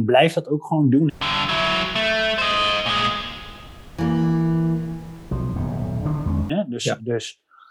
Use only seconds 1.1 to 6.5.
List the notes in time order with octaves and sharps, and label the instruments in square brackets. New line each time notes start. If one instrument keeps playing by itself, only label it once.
[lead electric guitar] G2 D3
F#3 E4
A3
C5 D#5
A#2 G#3
[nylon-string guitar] E3 A#3
[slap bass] B1 F3
D#1 B1 F#2 A2
D3 D#3 D4
E2 G#3 C#4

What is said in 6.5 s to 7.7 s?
Hè? Dus, Ja. dus